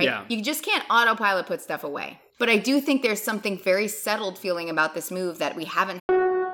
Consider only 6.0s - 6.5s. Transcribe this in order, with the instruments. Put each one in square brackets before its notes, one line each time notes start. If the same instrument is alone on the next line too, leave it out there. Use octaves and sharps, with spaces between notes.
[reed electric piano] F#4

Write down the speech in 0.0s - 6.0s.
Yeah. You just can't autopilot put stuff away. But I do think there's something very settled feeling about this move that we haven't